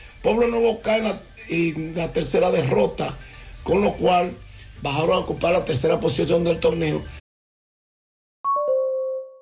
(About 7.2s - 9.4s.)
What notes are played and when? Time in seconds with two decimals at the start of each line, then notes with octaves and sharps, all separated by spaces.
8.45 C#6
8.56 D5
8.68 C5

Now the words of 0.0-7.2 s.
Pueblo Nuevo cae en la, en la tercera derrota, con lo cual bajaron a ocupar la tercera posición del torneo